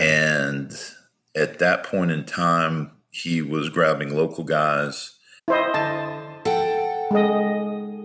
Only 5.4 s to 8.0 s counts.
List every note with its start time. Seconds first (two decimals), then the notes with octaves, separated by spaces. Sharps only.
5.48 E4 C5 D#5
5.74 D3 A5
6.45 A4 F#5 G5
7.11 G#3 D#5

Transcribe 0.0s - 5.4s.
And at that point in time, he was grabbing local guys